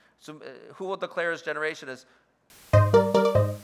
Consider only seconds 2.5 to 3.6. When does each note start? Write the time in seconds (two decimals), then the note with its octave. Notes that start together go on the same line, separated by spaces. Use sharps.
2.73 G#2 C5 D#5
2.93 G3 A#4 D5
3.14 G3 A#4 D5
3.25 D5
3.35 G#2 C5 D#5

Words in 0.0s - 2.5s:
So, uh, who will declare his generation as